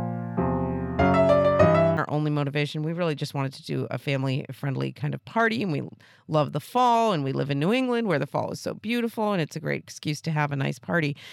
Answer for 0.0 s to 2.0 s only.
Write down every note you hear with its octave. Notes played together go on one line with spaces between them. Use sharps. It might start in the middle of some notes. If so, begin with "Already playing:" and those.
Already playing: A#2 F3
E2 C3 F3
F#2 C#3 F#3 F5
E5
D5
D5
G2 E3 D#5
E5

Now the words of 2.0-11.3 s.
our only motivation. We really just wanted to do a family friendly kind of party, and we love the fall, and we live in New England where the fall is so beautiful, and it's a great excuse to have a nice party.